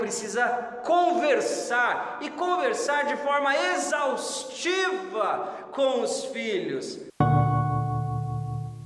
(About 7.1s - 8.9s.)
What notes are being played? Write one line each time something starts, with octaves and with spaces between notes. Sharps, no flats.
D2 A#2 D3 F#5 C#6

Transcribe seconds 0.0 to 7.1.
precisa conversar e conversar de forma exaustiva com os filhos.